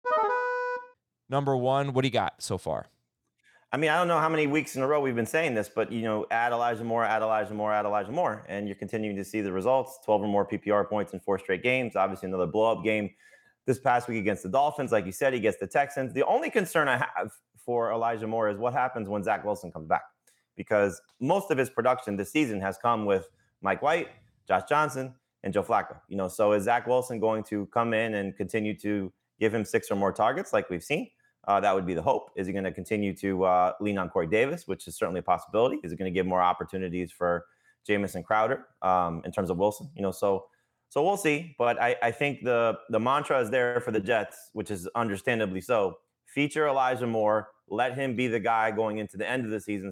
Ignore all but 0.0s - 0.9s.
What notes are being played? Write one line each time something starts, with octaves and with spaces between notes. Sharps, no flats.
B4
D#5
A4
G#4
B4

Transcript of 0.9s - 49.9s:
number one? What do you got so far? I mean, I don't know how many weeks in a row we've been saying this, but you know, add Elijah Moore, add Elijah Moore, add Elijah Moore, and you're continuing to see the results: 12 or more PPR points in four straight games. Obviously, another blow-up game this past week against the Dolphins. Like you said, he gets the Texans. The only concern I have for Elijah Moore is what happens when Zach Wilson comes back because most of his production this season has come with Mike White, Josh Johnson, and Joe Flacco. You know, so is Zach Wilson going to come in and continue to give him six or more targets like we've seen? Uh, that would be the hope. Is he going to continue to uh, lean on Corey Davis, which is certainly a possibility? Is it going to give more opportunities for Jamison Crowder um, in terms of Wilson? You know, so so we'll see. But I, I think the the mantra is there for the Jets, which is understandably so. Feature Elijah Moore, let him be the guy going into the end of the season.